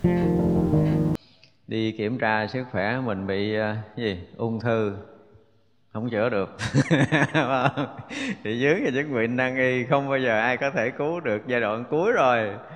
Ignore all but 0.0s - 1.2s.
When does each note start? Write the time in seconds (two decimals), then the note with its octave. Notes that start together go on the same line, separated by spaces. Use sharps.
0.04 F1 F3
0.22 D#2 D#3
0.39 F1
0.55 D#2 D#3
0.73 G#1 D#3
0.90 F3 A#3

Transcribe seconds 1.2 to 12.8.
đi kiểm tra sức khỏe mình bị ờ, gì? Ung thư. Không chữa được. Thì dưới cái chứng bệnh năng y, không bao giờ ai có thể cứu được. Giai đoạn cuối rồi,